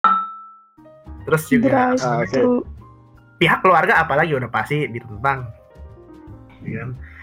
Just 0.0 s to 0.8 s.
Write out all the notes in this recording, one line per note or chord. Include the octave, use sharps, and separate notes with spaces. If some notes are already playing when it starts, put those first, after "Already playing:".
E6